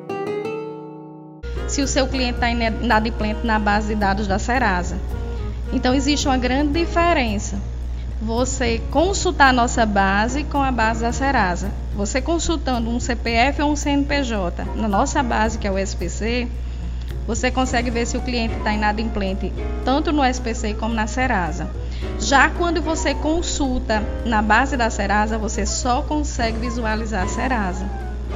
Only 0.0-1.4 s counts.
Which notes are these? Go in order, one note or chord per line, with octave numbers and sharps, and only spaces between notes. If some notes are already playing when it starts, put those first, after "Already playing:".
Already playing: D#3 F#3 B3
G4
G#4
A4